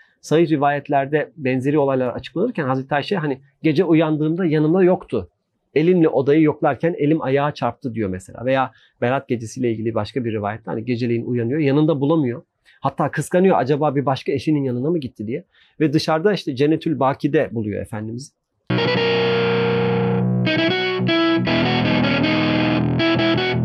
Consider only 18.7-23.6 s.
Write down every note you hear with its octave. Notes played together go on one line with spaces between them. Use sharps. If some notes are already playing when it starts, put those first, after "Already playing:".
Already playing: B2 F#3
A#4
B4
A#4
D#4
E4
F#4
E4
E2 B2 G#3 E4
F#4
D#4
C#4
D#4
E4
E4
F#4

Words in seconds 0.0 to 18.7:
Sahih rivayetlerde benzeri olaylar açıklanırken Hazreti Ayşe hani gece uyandığımda yanımda yoktu elimle odayı yoklarken elim ayağa çarptı diyor mesela. Veya Berat gecesiyle ilgili başka bir rivayette hani geceleyin uyanıyor yanında bulamıyor. Hatta kıskanıyor acaba bir başka eşinin yanına mı gitti diye. Ve dışarıda işte Cennetül Baki'de buluyor Efendimiz.